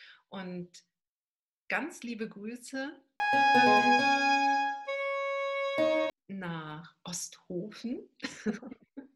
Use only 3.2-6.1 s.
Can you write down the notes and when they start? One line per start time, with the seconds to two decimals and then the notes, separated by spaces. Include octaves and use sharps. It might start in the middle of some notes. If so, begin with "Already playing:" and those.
Already playing: G#5
3.33 C#4
3.54 B3
3.66 G#3
3.77 B3
3.99 C#4
4.88 C#5
5.78 D#4